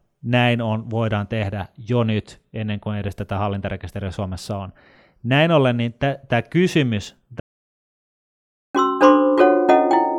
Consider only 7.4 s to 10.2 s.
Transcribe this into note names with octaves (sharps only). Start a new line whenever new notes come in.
C#4 F#4 C6 E6
D4 A4 C5 B5 C6 D6
F4 F#4 A4 C#5 F#5
C#4 E4 F4 A4 D#5 F#5
E4 G5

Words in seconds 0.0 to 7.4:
näin on, voidaan tehdä jo nyt, ennen kuin edes tätä hallintarekisteriä Suomessa on. Näin ollen niin tämä kysymys